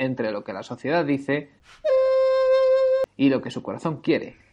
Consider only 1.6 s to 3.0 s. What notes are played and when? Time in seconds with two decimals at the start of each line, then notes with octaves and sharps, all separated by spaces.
1.84 D#5
1.89 C5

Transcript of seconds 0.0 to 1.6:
entre lo que la sociedad dice